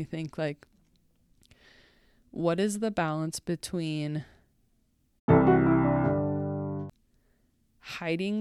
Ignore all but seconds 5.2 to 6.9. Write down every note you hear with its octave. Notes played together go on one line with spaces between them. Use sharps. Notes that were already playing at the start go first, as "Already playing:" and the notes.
C2 C3 E3 A4
F#4
E4
D4
G2 D3 G3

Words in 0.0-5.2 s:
think like, what is the balance between